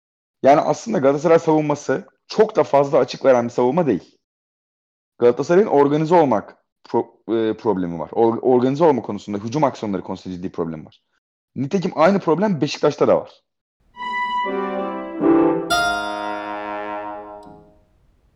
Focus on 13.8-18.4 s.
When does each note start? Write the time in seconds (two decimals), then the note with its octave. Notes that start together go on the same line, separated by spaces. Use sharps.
14.00 B5
14.45 G3 C4 F#4 D5
14.83 E4
15.21 D3 E3 F3 G3 D4 E4
15.70 G#2 D#5 F5